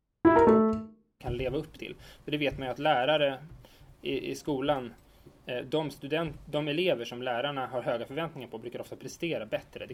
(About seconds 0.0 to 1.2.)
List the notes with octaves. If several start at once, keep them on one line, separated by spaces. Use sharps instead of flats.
E4
A#4
A3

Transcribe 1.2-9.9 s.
kan leva upp till. För det vet man ju att lärare i, i skolan Eh, de, student, de elever som lärarna har höga förväntningar på brukar ofta prestera bättre. Det